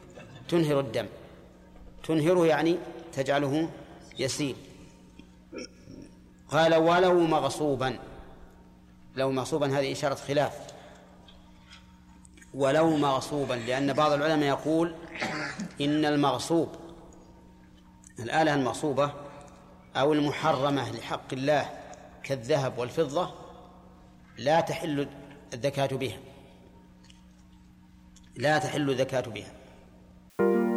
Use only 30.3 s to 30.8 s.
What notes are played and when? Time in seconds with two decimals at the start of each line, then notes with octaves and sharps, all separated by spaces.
30.39 G3 F4 A#4
30.54 A#3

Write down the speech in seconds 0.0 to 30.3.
تنهر الدم. تنهره يعني تجعله يسيل. قال ولو مغصوبا. لو مغصوبا هذه إشارة خلاف. ولو مغصوبا لأن بعض العلماء يقول إن المغصوب الآلة المغصوبة أو المحرمة لحق الله كالذهب والفضة لا تحل الزكاة بها. لا تحل الزكاة بها.